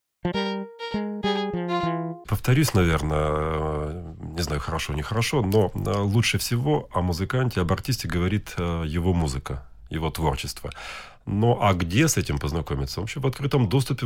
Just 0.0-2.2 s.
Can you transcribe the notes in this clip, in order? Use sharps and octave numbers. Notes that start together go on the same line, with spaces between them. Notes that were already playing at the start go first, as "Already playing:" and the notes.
F3
G3 A#4
A#4
G#3
G3 G#4
F3
F4
E3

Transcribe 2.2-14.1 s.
повторюсь, наверное, э, не знаю, хорошо, нехорошо, но э, лучше всего о музыканте, об артисте говорит его музыка, его творчество. Ну, а где с этим познакомиться? Вообще, в открытом доступе